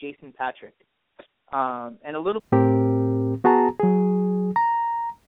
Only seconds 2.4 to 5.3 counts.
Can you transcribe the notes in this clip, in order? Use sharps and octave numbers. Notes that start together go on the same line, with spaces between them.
A2 C4 G4 A#4
B3 F#4 G#4 A5 A#5
F#3 G#4
A#5